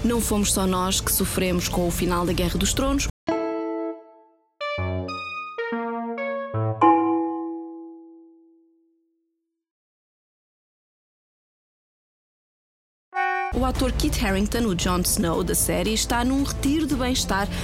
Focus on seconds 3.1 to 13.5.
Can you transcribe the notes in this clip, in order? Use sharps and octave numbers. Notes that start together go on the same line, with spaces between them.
E4 A4
D5
F#2
D#6
A#4
A#3
C#5
A2
E4 B4 F#5 G#5 A5 C6
F#4 G5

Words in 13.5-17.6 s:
O ator Kit Harington, o Jon Snow da série, está num retiro de bem-estar